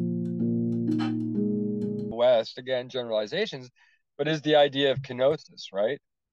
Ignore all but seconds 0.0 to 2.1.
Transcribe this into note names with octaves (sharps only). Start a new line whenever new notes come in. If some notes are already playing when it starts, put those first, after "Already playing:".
Already playing: A#2 F3
A#2
D#4
G#3
G#3